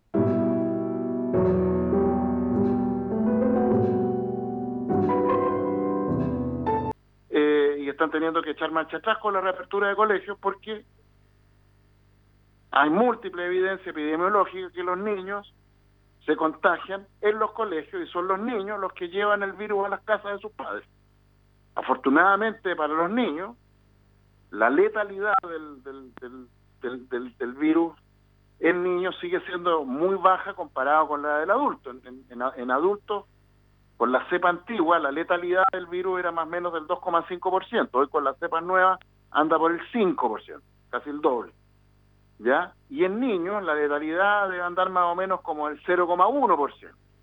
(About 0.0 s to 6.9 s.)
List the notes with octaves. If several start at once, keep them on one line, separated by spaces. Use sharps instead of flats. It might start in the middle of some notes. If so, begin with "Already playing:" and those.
B2 G3 E4
E2 B2 F#3
G3 G4
B2 G3
A3 A4
B3 B4
C4 C5
F#4 F#5
B2 G3
G2 E3 G3 F#4 F#5
B4 B5
C5 C6
B4 B5
E2 C3 E3
A4 A5